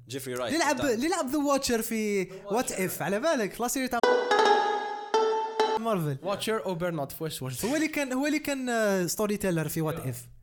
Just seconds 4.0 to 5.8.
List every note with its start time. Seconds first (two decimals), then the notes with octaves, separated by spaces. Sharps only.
4.03 B4
4.31 G#4
4.39 A4
4.45 G#4
5.14 A4
5.60 A4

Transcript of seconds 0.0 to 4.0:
جيفري رايت. اللي لعب بتاع- اللي لعب The Watcher في What If على بالك la série تاع